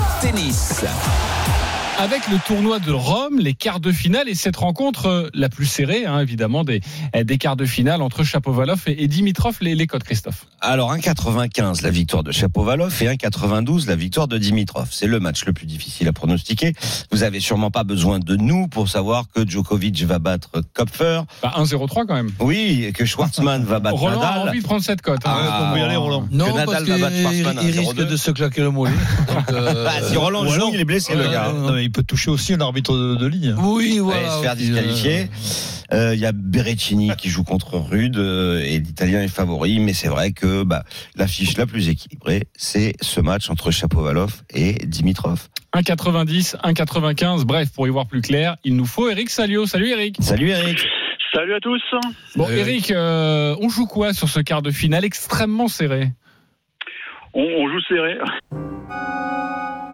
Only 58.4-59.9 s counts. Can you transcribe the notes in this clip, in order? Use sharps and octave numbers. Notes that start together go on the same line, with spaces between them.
F#1 C2 G2 G4
F3 C4 C#4 F#5 G#5 D#6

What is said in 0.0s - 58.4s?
Tennis. Avec le tournoi de Rome, les quarts de finale et cette rencontre euh, la plus serrée, hein, évidemment, des, euh, des quarts de finale entre Chapovalov et, et Dimitrov, les, les codes, Christophe. Alors 1,95 la victoire de Chapovalov et 1,92 la victoire de Dimitrov. C'est le match le plus difficile à pronostiquer. Vous avez sûrement pas besoin de nous pour savoir que Djokovic va battre Kopfer. Bah, 1-0-3 quand même. Oui, et que Schwartzmann va battre Roland a Nadal. envie de prendre cette cote. hein. Ah, aller, Roland. Non, que Nadal parce va battre Schwartzmann qu'il risque 0-2. de se claquer le mollet. Euh, Bah, si Roland Ou joue, alors- il est blessé le Ouais, gars. Non, mais il peut toucher aussi un arbitre de, de ligne. Oui, voilà. se faire disqualifier. Euh, Il y a Berrettini qui joue contre Rude euh, et l'Italien est favori, mais c'est vrai que bah, l'affiche la plus équilibrée, c'est ce match entre Chapovalov et Dimitrov. 1,90, 1,95. Bref, pour y voir plus clair, il nous faut Eric Salio. Salut Eric. Salut Eric. Salut à tous. Bon, Salut, Eric, euh, on joue quoi sur ce quart de finale extrêmement serré? On, on joue serré.